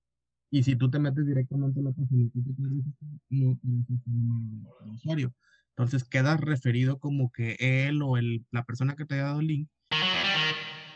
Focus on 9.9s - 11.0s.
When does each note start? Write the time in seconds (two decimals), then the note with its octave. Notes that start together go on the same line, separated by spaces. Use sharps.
9.92 D#3
10.03 F#3
10.13 E2
10.24 G3
10.35 D#3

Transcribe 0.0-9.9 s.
Y si tú te metes directamente a la página no ese número de usuario. Entonces quedas referido como que él o el, la persona que te ha dado el link,